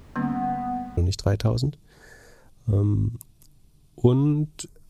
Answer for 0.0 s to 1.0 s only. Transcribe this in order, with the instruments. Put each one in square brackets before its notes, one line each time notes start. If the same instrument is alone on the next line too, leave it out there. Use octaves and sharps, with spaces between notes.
[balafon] D3 G3 A#3 C#4 [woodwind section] B3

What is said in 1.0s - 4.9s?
und nicht 3000. Ähm, und